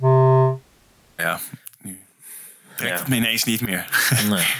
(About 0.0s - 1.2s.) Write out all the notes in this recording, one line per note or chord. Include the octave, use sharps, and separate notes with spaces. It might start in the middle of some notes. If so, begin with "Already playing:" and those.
C3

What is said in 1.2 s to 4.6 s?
ja. Nu trekt Ja. het me ineens niet meer. Nee,